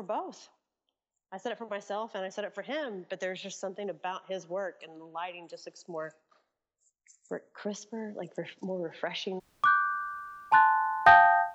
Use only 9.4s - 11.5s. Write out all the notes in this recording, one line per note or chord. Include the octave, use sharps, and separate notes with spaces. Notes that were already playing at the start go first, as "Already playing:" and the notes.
D6 F#6 G6
G#5 A5 C6 F#6 A6
F5 G5 A5 D#6 G6 A#6